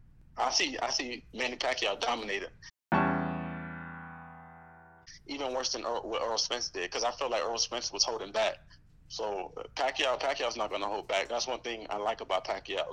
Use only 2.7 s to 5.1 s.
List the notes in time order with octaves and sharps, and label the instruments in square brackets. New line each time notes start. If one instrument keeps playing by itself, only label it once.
[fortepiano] E2 G3 C#4 A5 C#6